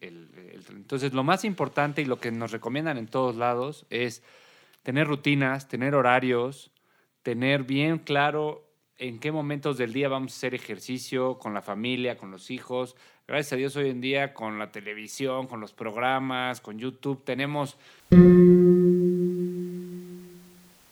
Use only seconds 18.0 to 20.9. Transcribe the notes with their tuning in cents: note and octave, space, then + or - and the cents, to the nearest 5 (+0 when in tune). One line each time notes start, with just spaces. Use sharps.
F3 +35